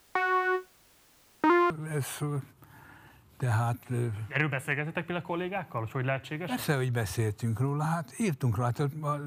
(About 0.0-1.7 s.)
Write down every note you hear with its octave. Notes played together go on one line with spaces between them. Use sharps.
F#4
D#4
F4